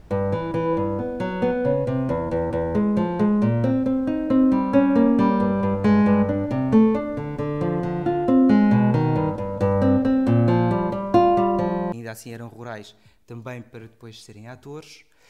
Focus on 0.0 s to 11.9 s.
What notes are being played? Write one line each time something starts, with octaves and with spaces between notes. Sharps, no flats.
G2
E3
E3
G2
B3
F#3
B3
C#3
C3
E2
E2
E2
G#3
F3
G#3
A#2
C4
C4
D#4
C4
G3
C#4
A#3
G3
G2
G2
G#3
G2
D4
C3
A3
D4
D3
D3
F3
D3
F4
C4
G#3
B2
D#3
G2
G2
G2
C4
C4
A#2
F3
G3
G3
F4
G3
F3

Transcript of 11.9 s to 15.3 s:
ainda assim eram rurais também para depois serem atores.